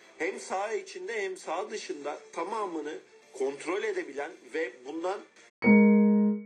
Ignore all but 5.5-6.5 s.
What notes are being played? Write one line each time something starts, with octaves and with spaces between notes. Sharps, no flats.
G#3 A#4 C#7